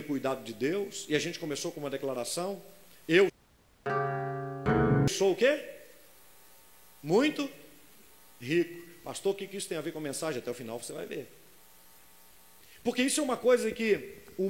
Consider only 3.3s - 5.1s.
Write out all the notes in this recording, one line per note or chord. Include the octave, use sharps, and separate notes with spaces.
C#3 G4
D#1 C#2 G#2 D3 E3 A#3
A#1 C#3 A#3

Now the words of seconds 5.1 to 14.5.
sou o quê? Muito rico. Pastor, o que isso tem a ver com a mensagem? Até o final você vai ver. Porque isso é uma coisa que o